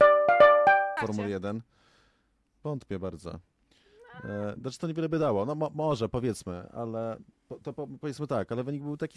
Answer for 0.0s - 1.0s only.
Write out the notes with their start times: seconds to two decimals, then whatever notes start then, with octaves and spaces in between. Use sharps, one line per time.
0.01 D5
0.29 F5
0.40 D5
0.67 G5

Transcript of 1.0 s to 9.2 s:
Formule 1. Wątpię bardzo. E, znaczy to niewiele by dało, no mo może powiedzmy, ale to, to powiedzmy tak, ale wynik był taki